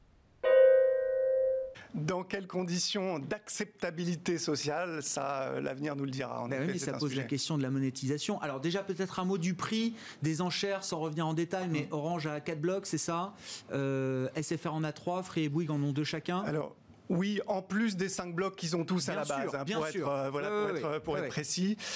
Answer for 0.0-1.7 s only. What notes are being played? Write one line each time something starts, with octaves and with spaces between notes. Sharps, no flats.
B4 C5 D#5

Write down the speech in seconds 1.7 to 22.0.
Dans quelles conditions d'acceptabilité sociale Ça, euh, l'avenir nous le dira. En effet, ça pose la question de la monétisation. Alors déjà, peut-être un mot du prix des enchères, sans revenir en détail, mais Orange a 4 blocs, c'est ça? Euh, SFR en a 3, Free et Bouygues en ont deux chacun? Alors, oui, en plus des cinq blocs qu'ils ont tous à la base, hein, pour, être, euh, voilà, pour, être, précis.